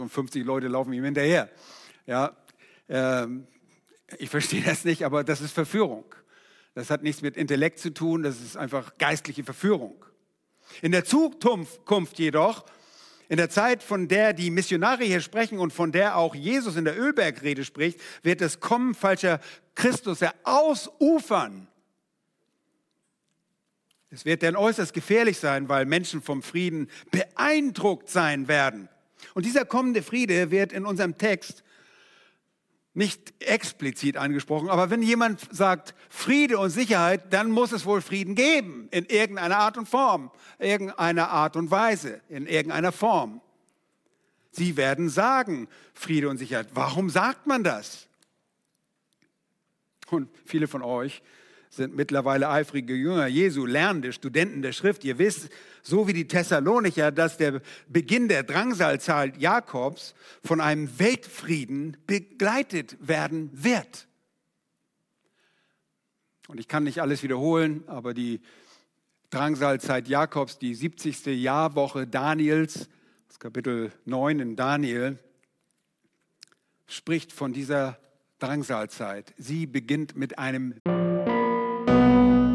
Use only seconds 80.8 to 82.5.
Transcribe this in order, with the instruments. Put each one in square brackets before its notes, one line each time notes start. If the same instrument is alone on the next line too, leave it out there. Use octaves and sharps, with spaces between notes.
[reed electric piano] F3 D5
A#3 B5
[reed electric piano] C2 F#3 D#5 [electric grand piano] B3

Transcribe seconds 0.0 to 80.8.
und 50 Leute laufen ihm hinterher. Ja, äh, ich verstehe das nicht, aber das ist Verführung. Das hat nichts mit Intellekt zu tun, das ist einfach geistliche Verführung. In der Zukunft jedoch, in der Zeit, von der die Missionare hier sprechen und von der auch Jesus in der Ölbergrede spricht, wird das Kommen falscher Christus ja ausufern es wird dann äußerst gefährlich sein, weil Menschen vom Frieden beeindruckt sein werden. Und dieser kommende Friede wird in unserem Text nicht explizit angesprochen, aber wenn jemand sagt Friede und Sicherheit, dann muss es wohl Frieden geben, in irgendeiner Art und Form, irgendeiner Art und Weise, in irgendeiner Form. Sie werden sagen Friede und Sicherheit. Warum sagt man das? Und viele von euch sind mittlerweile eifrige Jünger Jesu, lernende Studenten der Schrift. Ihr wisst, so wie die Thessalonicher, dass der Beginn der Drangsalzahl Jakobs von einem Weltfrieden begleitet werden wird. Und ich kann nicht alles wiederholen, aber die Drangsalzeit Jakobs, die 70. Jahrwoche Daniels, das Kapitel 9 in Daniel, spricht von dieser Drangsalzeit. Sie beginnt mit einem